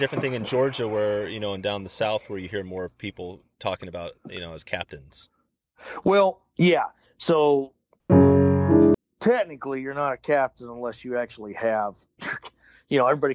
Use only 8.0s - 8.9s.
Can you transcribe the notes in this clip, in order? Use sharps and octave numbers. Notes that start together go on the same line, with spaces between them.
F#2 C#3 F#3
E3 G#3 D4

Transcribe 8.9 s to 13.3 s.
technically, you're not a captain unless you actually have. You know, everybody